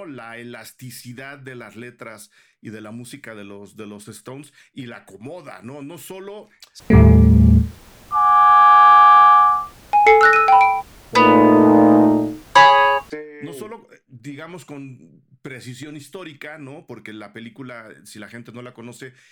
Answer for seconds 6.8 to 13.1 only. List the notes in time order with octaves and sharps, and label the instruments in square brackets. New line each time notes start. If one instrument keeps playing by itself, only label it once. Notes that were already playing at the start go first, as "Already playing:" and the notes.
[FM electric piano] D#2 A2 G3 A3
[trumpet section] F#5 G#5 D6
[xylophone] G#5
A4 G#5 C7 C#7
E6 F#6 A#6
E6 D#7
G5 B5
D7
[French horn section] A#2 A3 D#4 [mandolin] B3
[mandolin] G#4 C#5 B5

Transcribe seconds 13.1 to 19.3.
no solo, digamos, con precisión histórica, ¿no? Porque la película, si la gente no la conoce,